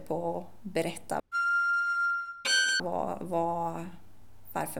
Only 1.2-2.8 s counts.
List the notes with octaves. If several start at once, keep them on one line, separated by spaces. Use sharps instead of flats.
F6
F#6 G6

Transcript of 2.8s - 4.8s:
vad, vad, varför